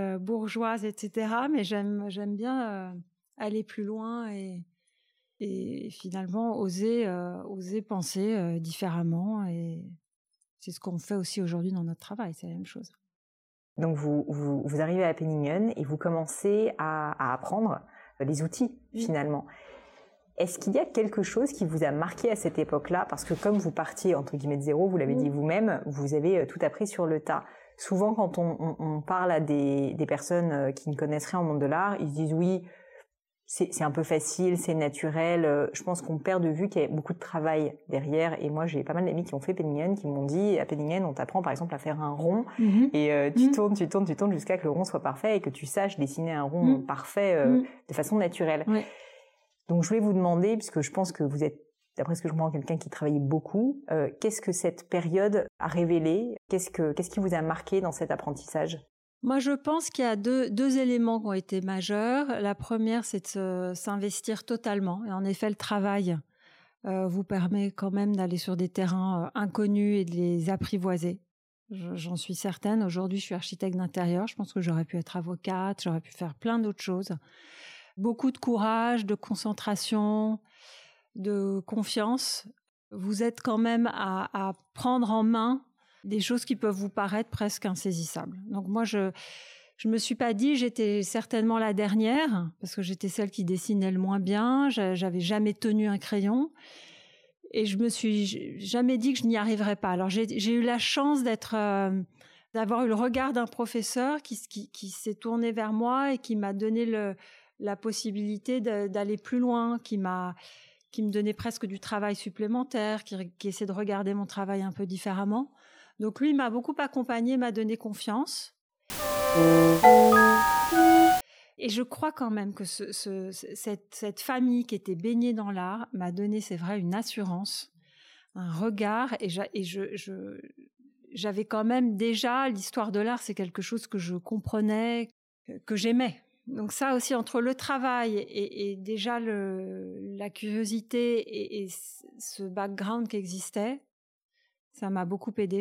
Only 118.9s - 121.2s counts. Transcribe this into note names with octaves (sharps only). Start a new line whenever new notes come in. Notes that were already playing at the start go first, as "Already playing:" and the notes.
C4 C5 D5
E3
A3 B4 F#5 A5
G5 A#5 D#6 G#6
E4 F#5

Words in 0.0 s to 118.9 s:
bourgeoise, etc. Mais j'aime j'aime bien aller plus loin et et finalement oser oser penser différemment et c'est ce qu'on fait aussi aujourd'hui dans notre travail, c'est la même chose. Donc vous, vous, vous arrivez à Penningen et vous commencez à, à apprendre les outils finalement. Est-ce qu'il y a quelque chose qui vous a marqué à cette époque-là? Parce que comme vous partiez entre guillemets de zéro, vous l'avez dit vous-même, vous avez euh, tout appris sur le tas. Souvent, quand on, on, on parle à des, des personnes euh, qui ne connaissent rien au monde de l'art, ils se disent oui, c'est un peu facile, c'est naturel. Euh, je pense qu'on perd de vue qu'il y a beaucoup de travail derrière. Et moi, j'ai pas mal d'amis qui ont fait Penningen, qui m'ont dit à Penningen, on t'apprend par exemple à faire un rond mhm. et euh, tu mhm. tournes, tu tournes, tu tournes jusqu'à que le rond soit parfait et que tu saches dessiner un rond mhm. parfait euh, de façon naturelle. Donc, je voulais vous demander, puisque je pense que vous êtes, d'après ce que je comprends, quelqu'un qui travaille beaucoup, qu'est-ce que cette période a révélé? Qu'est-ce que qu'est-ce qui vous a marqué dans cet apprentissage? Moi, je pense qu'il y a deux, deux éléments qui ont été majeurs. La première, c'est de s'investir totalement. Et en effet, le travail euh, vous permet quand même d'aller sur des terrains euh, inconnus et de les apprivoiser. J'en suis certaine. Aujourd'hui, je suis architecte d'intérieur. Je pense que j'aurais pu être avocate, j'aurais pu faire plein d'autres choses. Beaucoup de courage, de concentration, de confiance. Vous êtes quand même à, à prendre en main des choses qui peuvent vous paraître presque insaisissables. Donc moi, je je me suis pas dit j'étais certainement la dernière parce que j'étais celle qui dessinait le moins bien. J'avais jamais tenu un crayon et je me suis jamais dit que je n'y arriverais pas. Alors j'ai eu la chance d'être euh, d'avoir eu le regard d'un professeur qui, qui, qui s'est tourné vers moi et qui m'a donné le, la possibilité d'aller plus loin, qui m'a qui me donnait presque du travail supplémentaire, qui, qui essaie de regarder mon travail un peu différemment. Donc lui m'a beaucoup accompagné, m'a donné confiance.